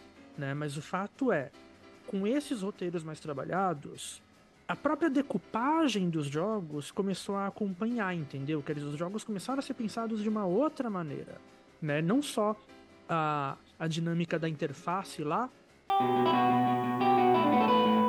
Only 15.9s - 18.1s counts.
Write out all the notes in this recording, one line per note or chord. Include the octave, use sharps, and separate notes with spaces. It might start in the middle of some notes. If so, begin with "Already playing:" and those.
Already playing: G4
B2
B2
E4
B2 F#4
B2
B2
B2
B2 G4
B2 F#4
A2 E4
D4
A2 B3
A4
A2 B4
A2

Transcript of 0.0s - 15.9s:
né? Mas o fato é, com esses roteiros mais trabalhados, a própria decupagem dos jogos começou a acompanhar, entendeu? Quer dizer, os jogos começaram a ser pensados de uma outra maneira, né? Não só a, a dinâmica da interface lá